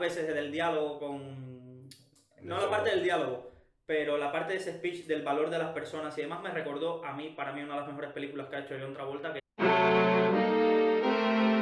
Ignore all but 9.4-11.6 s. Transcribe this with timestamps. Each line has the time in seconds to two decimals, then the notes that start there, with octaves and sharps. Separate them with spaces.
9.60 C3 F#3 A3
10.30 G3 A#3 D#4 A4
11.02 A3 C4 G4 A#4